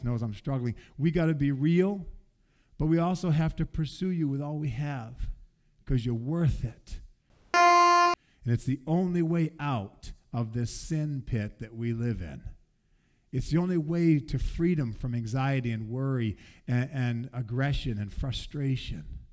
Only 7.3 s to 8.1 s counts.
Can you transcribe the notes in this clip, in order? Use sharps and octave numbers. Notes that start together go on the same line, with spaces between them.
F4